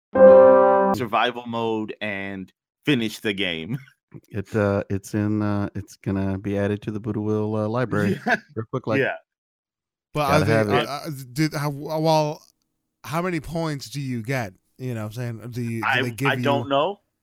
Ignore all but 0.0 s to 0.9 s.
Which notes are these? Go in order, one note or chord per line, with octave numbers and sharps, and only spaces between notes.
G3 C4 C5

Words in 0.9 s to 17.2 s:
survival mode and finish the game. It uh, it's in. Uh, it's gonna be added to the Buddha Will uh, library. yeah. Real quick, like yeah. But Gotta are they, have uh, it. uh, did how well how many points do you get? You know, what I'm saying do you do I, they give I you? don't know.